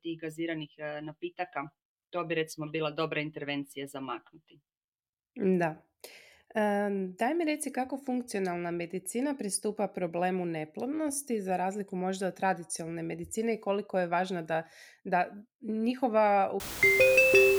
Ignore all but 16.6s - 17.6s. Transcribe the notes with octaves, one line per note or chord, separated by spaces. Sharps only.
G4 C7
C5 D#7
C5 E7
G4 E7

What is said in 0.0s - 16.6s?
tih gaziranih eh, napitaka, to bi recimo bila dobra intervencija za maknuti. Da. Daj mi reci kako funkcionalna medicina pristupa problemu neplodnosti za razliku možda od tradicionalne medicine i koliko je važna da, da njihova, u